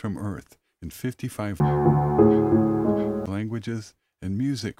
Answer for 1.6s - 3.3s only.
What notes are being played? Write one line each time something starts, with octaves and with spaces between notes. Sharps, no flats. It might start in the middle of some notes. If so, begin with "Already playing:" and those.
Already playing: D2
D2
A2 G#4
A2
G#3